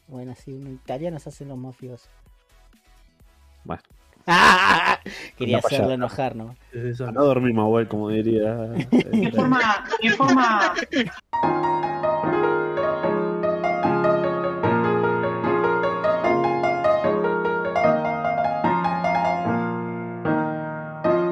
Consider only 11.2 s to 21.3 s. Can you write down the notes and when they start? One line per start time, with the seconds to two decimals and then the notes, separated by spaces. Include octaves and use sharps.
11.33 A#5
11.43 D#3 C#4 F4 G#5
11.63 A#5
11.83 G#5
12.03 D#5
12.23 D#3 C#4 F4
12.33 G#4
12.43 A#4
12.77 C#5
12.83 D#5
13.03 F3 G#3 D#4 C#5
13.43 D#5
13.64 F5
13.83 C#3 F3 G#3 G#5
14.04 D#5
14.24 C#5
14.44 C#5
14.63 A#2 F3 A#3 C#4 A#4
14.84 G#4
15.03 A#4
15.23 C#5
15.44 F3 C#4 F4 G#4
15.64 A#4
15.83 C#5
16.04 D#5
16.24 C#3 A#3 F4 F5
16.44 G#5
16.63 F5
16.84 D#5
17.04 F3 G#3 D#4 C#5
17.24 A#4
17.45 A#4
17.65 C#5
17.76 F5
17.84 D#3 A#3 D#4 D#5
18.05 F5
18.25 F5
18.38 F5
18.44 G#5
18.64 F3 C#4 F4 A#5
18.84 G#5
19.04 F5
19.15 G#5
19.25 F5
19.45 A#2 F3 A#3
20.25 D#3 A#3 D#4
21.04 F3 C#4 F4 D#5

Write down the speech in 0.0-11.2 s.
Bueno, así, unos italianos hacen los mafiosos. Bueno, ¡Ah! Quería hacerlo enojar, ¿no? Eso. no dormir Mahuel, como diría. ¿Qué forma, qué forma,